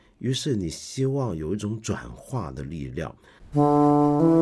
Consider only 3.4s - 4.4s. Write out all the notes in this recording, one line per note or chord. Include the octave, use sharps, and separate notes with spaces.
D3
E3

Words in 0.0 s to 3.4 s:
于是你希望有一种转化的力量，